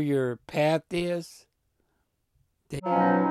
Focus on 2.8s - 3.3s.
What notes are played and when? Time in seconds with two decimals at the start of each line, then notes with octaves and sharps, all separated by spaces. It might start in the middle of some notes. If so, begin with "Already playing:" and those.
2.81 F#3
2.85 F3
2.89 C#4
2.93 B2
2.97 D#4